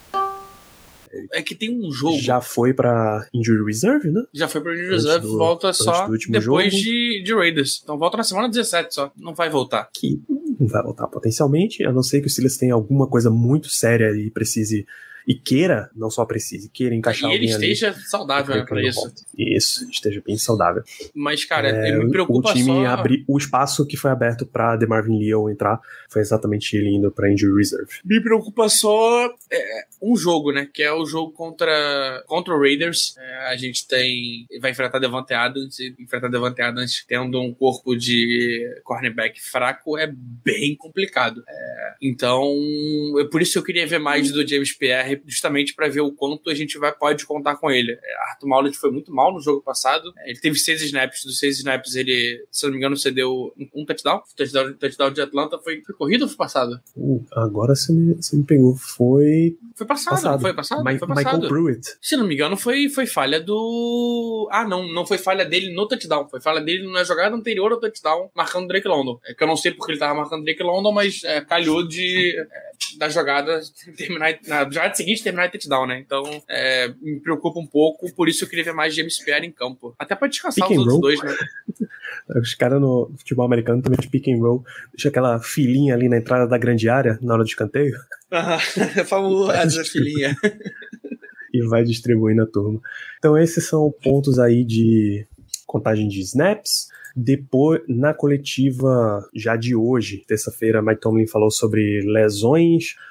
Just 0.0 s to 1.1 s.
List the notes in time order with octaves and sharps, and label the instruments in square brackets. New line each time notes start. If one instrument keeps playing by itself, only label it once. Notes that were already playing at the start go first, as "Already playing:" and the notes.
[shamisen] G4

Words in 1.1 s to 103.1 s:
É que tem um jogo. Já foi pra Injury Reserve, né? Já foi pro New Antes Reserve, do- volta só depois jogo. de, de Raiders. Então volta na semana 17 só. Não vai voltar. que não vai voltar potencialmente, a não ser que o Steelers tenha alguma coisa muito séria e precise e queira, não só precise, queira encaixar e ele alguém ali. esteja saudável né, ele não isso. volte. Isso, esteja bem saudável. Mas, cara, É, me preocupa o time só. abri, o espaço que foi aberto para DeMarvin Leal entrar foi exatamente ele indo para injury reserve. Me preocupa só é, um jogo, né? Que é o jogo contra, contra o Raiders. É, a gente tem. Vai enfrentar Devante Adams. E enfrentar Devante Adams tendo um corpo de cornerback fraco é bem complicado. É, então, é por isso que eu queria ver mais do James Pierre, justamente para ver o quanto a gente vai, pode contar com ele. É, Arthur Maulet foi muito mal no jogo passado. É, Ele teve seis snaps. Dos seis snaps, ele, se não me engano, cedeu um, um touchdown. O touchdown, touchdown de Atlanta foi, foi corrido ou foi passado? Uh, agora você me, você me pegou. Foi Foi passado, passado. foi passado? Mi- foi Michael passado. Pruitt. Se não me engano, foi, foi falha do. Ah, não, não foi falha dele no touchdown. Foi falha dele na jogada anterior ao touchdown, marcando Drake London. É que eu não sei porque ele tava marcando Drake London, mas é, calhou de é, da jogada terminar. Na jogada seguinte terminar em touchdown, né? Então é, me preocupa um pouco, por isso eu queria ver mais James Pierre em campo. Até pra descansar Pick os outros dois, né? Os caras no futebol americano também de pick and roll. Deixa aquela filinha ali na entrada da grande área na hora de escanteio. Famosa filhinha. e vai distribuindo a turma. Então esses são pontos aí de contagem de snaps. Depois, na coletiva já de hoje, terça-feira, Mike Tomlin falou sobre lesões.